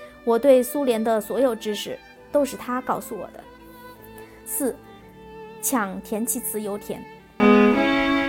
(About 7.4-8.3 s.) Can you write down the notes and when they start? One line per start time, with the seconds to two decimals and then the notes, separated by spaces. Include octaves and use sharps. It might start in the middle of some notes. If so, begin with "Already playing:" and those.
Already playing: G#3 B3
7.75 C#4 E4